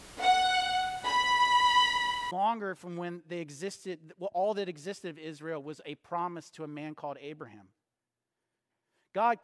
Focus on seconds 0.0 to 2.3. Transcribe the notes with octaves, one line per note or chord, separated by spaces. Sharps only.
F#5
B5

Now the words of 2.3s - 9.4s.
longer from when they existed, well, all that existed of Israel was a promise to a man called Abraham. God